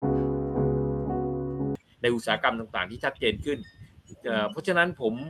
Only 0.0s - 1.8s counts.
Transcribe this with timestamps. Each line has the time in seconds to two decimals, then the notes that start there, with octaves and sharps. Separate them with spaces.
0.02 C#2 C#3 G#3 B3 F#4
0.54 C#2 C#3 G#3 B3 F#4
1.05 C#2 C#3 G#3 B3 F#4
1.59 C#3 G#3